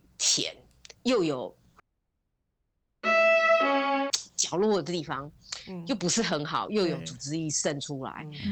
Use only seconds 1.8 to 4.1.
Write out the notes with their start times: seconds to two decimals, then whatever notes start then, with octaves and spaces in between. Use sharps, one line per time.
3.04 E5
3.64 C#4